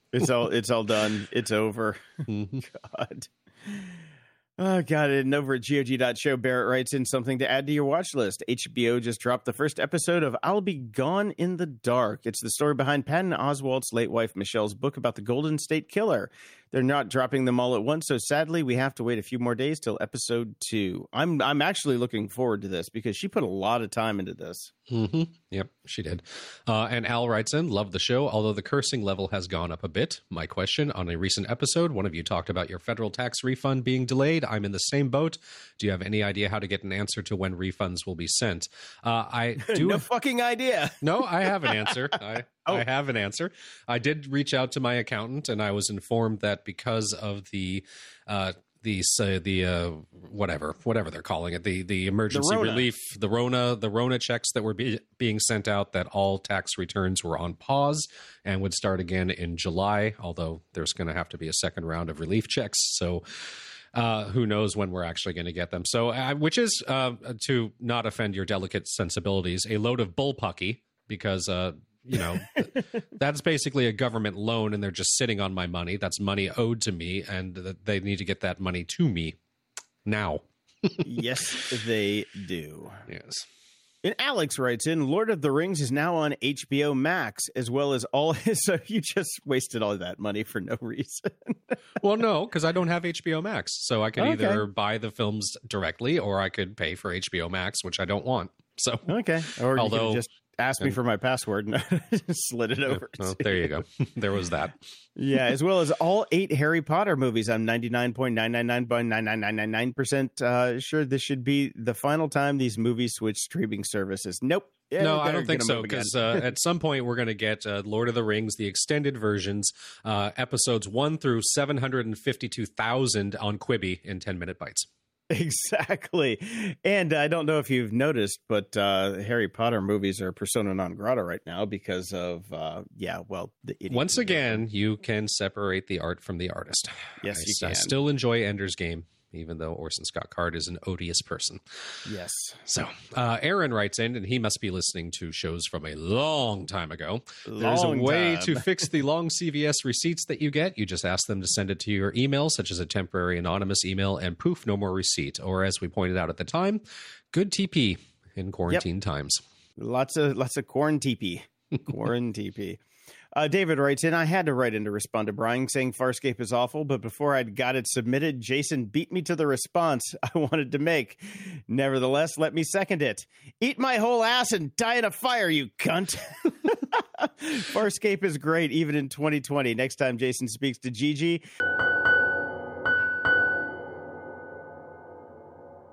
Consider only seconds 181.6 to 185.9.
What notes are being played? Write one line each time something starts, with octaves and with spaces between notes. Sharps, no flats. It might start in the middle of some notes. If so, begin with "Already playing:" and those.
Already playing: F#6
F#6
F#6
F#6
F#6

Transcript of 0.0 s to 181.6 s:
It's all it's all done. It's over. Mm-hmm. God. Oh God! And over at GOG.show, Barrett writes in something to add to your watch list. HBO just dropped the first episode of "I'll Be Gone in the Dark." It's the story behind Patton Oswalt's late wife Michelle's book about the Golden State Killer. They're not dropping them all at once, so sadly, we have to wait a few more days till episode two. I'm I'm actually looking forward to this because she put a lot of time into this. Mm-hmm. Yep, she did. Uh, and Al writes in, love the show, although the cursing level has gone up a bit. My question on a recent episode, one of you talked about your federal tax refund being delayed. I'm in the same boat. Do you have any idea how to get an answer to when refunds will be sent? Uh, I do. no fucking idea. No, I have an answer. I, I have an answer. I did reach out to my accountant, and I was informed that because of the uh, the uh, the uh, whatever whatever they're calling it the the emergency Rona. relief the Rona the Rona checks that were be, being sent out that all tax returns were on pause and would start again in July. Although there's going to have to be a second round of relief checks, so uh, who knows when we're actually going to get them. So, uh, which is uh, to not offend your delicate sensibilities, a load of bullpucky because. Uh, you know, that's basically a government loan, and they're just sitting on my money. That's money owed to me, and th- they need to get that money to me now. yes, they do. Yes. And Alex writes in, Lord of the Rings is now on HBO Max, as well as all his. So you just wasted all that money for no reason. Well, no, because I don't have HBO Max, so I could Okay. either buy the films directly or I could pay for HBO Max, which I don't want. So, okay. Or Although- you could just ask me for my password and slid it over. oh, to there you go. there was that. yeah, as well as all eight Harry Potter movies. I'm 99.999.99999% uh, sure this should be the final time these movies switch streaming services. Nope. Yeah, no, I don't think so because uh, at some point we're going to get uh, Lord of the Rings, the extended versions, uh, episodes one through seven hundred and fifty-two thousand on Quibi in ten-minute bites. Exactly. And I don't know if you've noticed, but uh, Harry Potter movies are persona non grata right now because of, uh, yeah, well, the idiot. Once again, you can separate the art from the artist. Yes, I, you I still enjoy Ender's Game, even though Orson Scott Card is an odious person. Yes. So, uh, Aaron writes in, and he must be listening to shows from a long time ago. There's a way time. to fix the long CVS receipts that you get. You just ask them to send it to your email, such as a temporary anonymous email, and poof, no more receipt. Or, as we pointed out at the time, good TP in quarantine times. Lots of lots of corn teepee. Corn teepee. Uh, David writes in, I had to write in to respond to Brian saying Farscape is awful, but before I'd got it submitted, Jason beat me to the response I wanted to make. Nevertheless, let me second it. Eat my whole ass and die in a fire, you cunt. Farscape is great, even in 2020. Next time Jason speaks to Gigi,